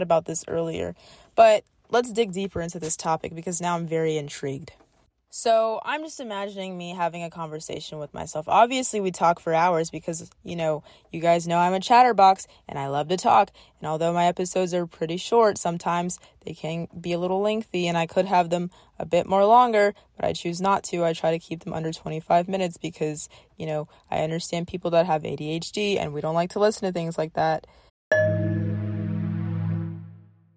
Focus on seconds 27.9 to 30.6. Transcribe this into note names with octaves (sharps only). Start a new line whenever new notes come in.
G#2 E3 D#5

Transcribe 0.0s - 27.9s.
about this earlier? But let's dig deeper into this topic because now I'm very intrigued. So, I'm just imagining me having a conversation with myself. Obviously, we talk for hours because, you know, you guys know I'm a chatterbox and I love to talk. And although my episodes are pretty short, sometimes they can be a little lengthy and I could have them a bit more longer, but I choose not to. I try to keep them under 25 minutes because, you know, I understand people that have ADHD and we don't like to listen to things like that.